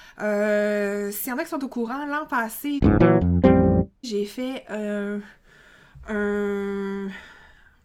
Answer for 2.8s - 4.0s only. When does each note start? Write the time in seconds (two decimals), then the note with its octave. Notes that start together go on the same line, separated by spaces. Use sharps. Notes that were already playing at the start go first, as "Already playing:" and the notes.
2.82 F#1 C#2 G#2
3.00 A#2 E3 F#3
3.21 F2
3.44 A1 F2 G3 C4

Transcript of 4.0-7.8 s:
j'ai fait euh, un...